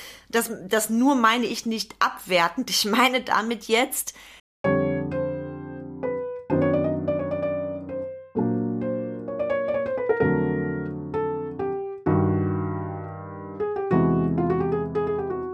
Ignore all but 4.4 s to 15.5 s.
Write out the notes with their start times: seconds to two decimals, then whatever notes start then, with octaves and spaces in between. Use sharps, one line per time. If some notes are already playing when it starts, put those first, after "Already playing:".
4.64 F2 D3 G3 C#5
5.11 C5
6.03 B4
6.50 F#2 D#3 F#3 B3 D4 C5
6.62 C#5
6.73 D5
6.84 D#5
7.08 D5
7.19 C#5
7.31 D5
7.42 D5
7.89 C5
8.35 A#2 F#3 A#3 D4
8.81 C5
9.28 C#5
9.39 D5
9.50 C#5
9.68 D5
9.74 C#5
9.86 C5
9.97 B4
10.09 A#4
10.20 F2 D3 F#3 A3 A#4
11.14 A4
11.59 G4
12.06 G2 D#3 G3 F#4
13.60 G#4
13.76 G4
13.91 E2 C3 E3 G#3 F#4
14.38 F4
14.50 F#4
14.60 G4
14.72 G#4
14.95 G#4
15.07 G#4
15.18 G4
15.30 F#4